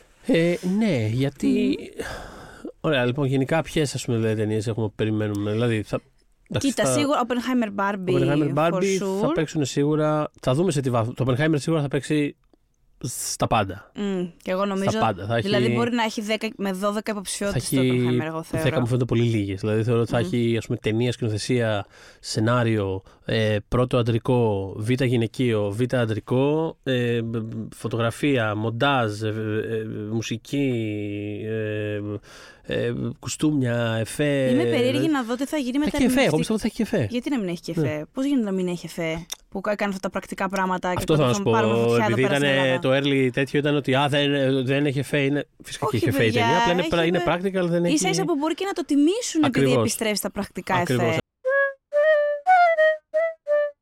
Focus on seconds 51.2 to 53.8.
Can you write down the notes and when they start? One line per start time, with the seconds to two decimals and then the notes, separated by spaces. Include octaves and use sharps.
51.45 C5
51.51 C#5
51.93 D5
52.04 D#5
52.14 D5
52.47 F#5
52.57 F5
52.66 E5
52.77 D#5
53.14 D#5
53.20 E5
53.48 D5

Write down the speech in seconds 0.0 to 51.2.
Ε, ναι, γιατί. Ωραία, λοιπόν, γενικά ποιες ταινίες έχουμε που περιμένουμε; Δηλαδή, θα, εντάξει, Κοίτα, θα- σίγουρα Oppenheimer Barbie, Το Oppenheimer for Barbie sure. θα παίξουν σίγουρα. Θα δούμε σε τι βάθμο. Το Oppenheimer σίγουρα θα παίξει στα πάντα. Μμ, και εγώ νομίζω. πάντα. Θα έχει- Δηλαδή μπορεί να έχει 10 με 12 Θα υποψηφιότητες στο έχει. Oppenheimer, εγώ 10 θεωρώ. μου φαίνονται πολύ λίγες. Δηλαδή θεωρώ ότι θα έχει ας πούμε, ταινία, σκηνοθεσία, σενάριο, ε, πρώτο αντρικό, β' γυναικείο, β' αντρικό, ε, μπ- μπ- φωτογραφία, μοντάζ, ε, ε, ε, μουσική, ε, ε, κουστούμια, εφέ. Είμαι περίεργη να δω τι θα γίνει με Θα τα έχει εφέ. Εγώ ερμηνευτικά- πιστεύω ότι θα έχει εφέ. Γιατί να μην έχει και εφέ; Πώς γίνεται να μην έχει εφέ; Που έκανε αυτά τα πρακτικά πράγματα και Αυτό πρώτα θα να σου πω. πάρουμε φωτιά εδώ Επειδή πέρα στην ήταν Ελλάδα. το early τέτοιο ήταν ότι α, δεν, δεν έχει εφέ. Είναι... Φυσικά και Όχι, έχει εφέ η παιδιά, ταινία. Απλά είναι, έχει πρα- είναι εφέ. practical, δεν έχει. σα ίσα που μπορεί και να το τιμήσουν επειδή Ακριβώς. επιστρέφει στα πρακτικά Ακριβώ, εφέ.